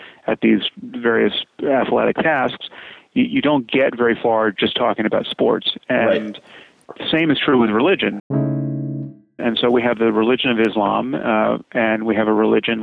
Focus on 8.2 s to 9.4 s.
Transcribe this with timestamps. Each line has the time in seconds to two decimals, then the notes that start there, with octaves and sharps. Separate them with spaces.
8.30 C#3 G#3 A3 C#4 D#4 E4